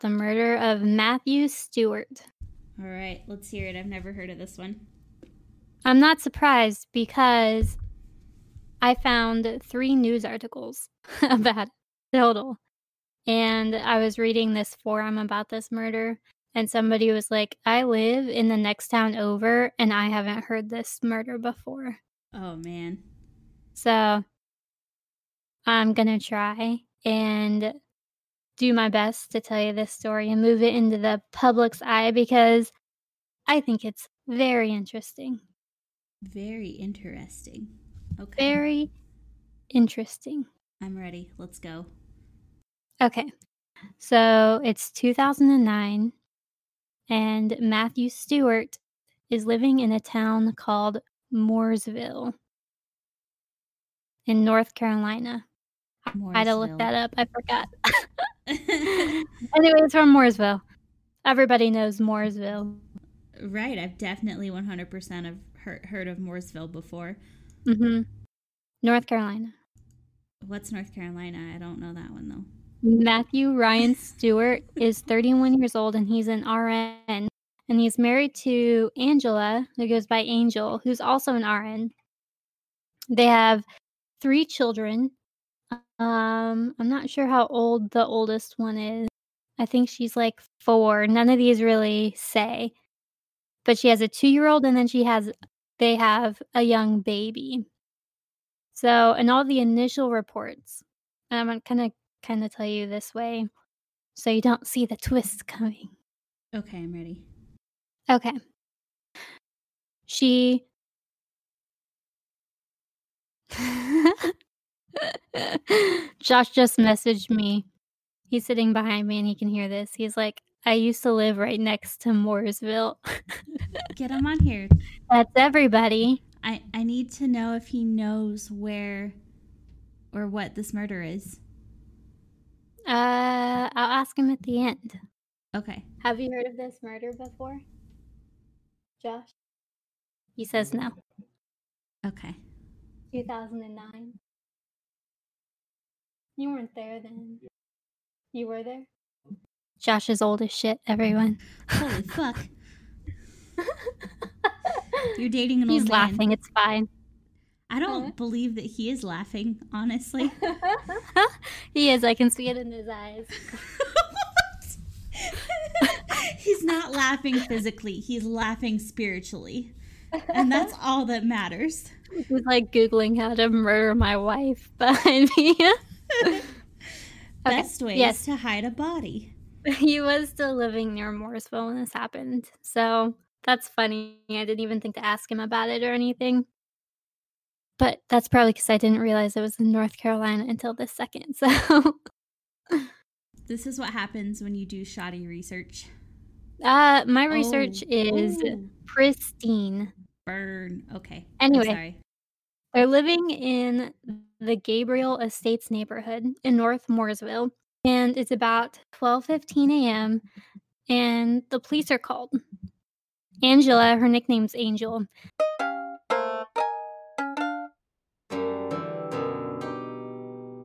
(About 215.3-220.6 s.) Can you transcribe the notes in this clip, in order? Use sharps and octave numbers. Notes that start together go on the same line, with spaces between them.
D#5
C#4 G4 F5
A3 A#3 C5
A#4 D#5 G#5
C#4
D4 F5
F#2 G3 A3
D3 E3 G3
F#2 B2 D3
D#4 G4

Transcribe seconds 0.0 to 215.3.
the murder of Matthew Stewart. All right, let's hear it. I've never heard of this one. I'm not surprised because I found three news articles about it total. And I was reading this forum about this murder, and somebody was like, I live in the next town over, and I haven't heard this murder before. Oh man. So I'm going to try and do my best to tell you this story and move it into the public's eye because I think it's very interesting. Very interesting. Okay. Very interesting. I'm ready. Let's go. Okay. So it's 2009, and Matthew Stewart is living in a town called Mooresville in North Carolina. I had to look that up. I forgot. anyway, it's from Mooresville. Everybody knows Mooresville. right. I've definitely 100% have heard, heard of Mooresville before. hmm North Carolina. What's North Carolina? I don't know that one though. Matthew Ryan Stewart is 31 years old and he's an RN. And he's married to Angela, who goes by Angel, who's also an RN. They have three children. Um, I'm not sure how old the oldest one is. I think she's like four. None of these really say. But she has a two year old and then she has they have a young baby. So in all the initial reports, and I'm gonna kind of tell you this way so you don't see the twist coming. Okay, I'm ready. Okay. She. Josh just messaged me. He's sitting behind me and he can hear this. He's like, I used to live right next to Mooresville. Get him on here. That's everybody. I, I need to know if he knows where or what this murder is. Uh, I'll ask him at the end. Okay. Have you heard of this murder before? Josh? He says no. Okay. 2009. You weren't there then. You were there? Josh is old as shit, everyone. Holy fuck. You're dating an He's old man. He's laughing, it's fine. I don't Huh? believe that he is laughing, honestly. he is, I can see it in his eyes. He's not laughing physically, he's laughing spiritually. And that's all that matters. He's like Googling how to murder my wife behind me. Okay, Best ways yes. to hide a body. he was still living near Mooresville when this happened. So that's funny. I didn't even think to ask him about it or anything. But that's probably because I didn't realize it was in North Carolina until this second. So This is what happens when you do shoddy research. uh, my research Oh, is oh, pristine. Burn. Okay. Anyway. They're living in the Gabriel Estates neighborhood in North Mooresville, and it's about 12:15 a.m. and the police are called. Angela, her nickname's Angel,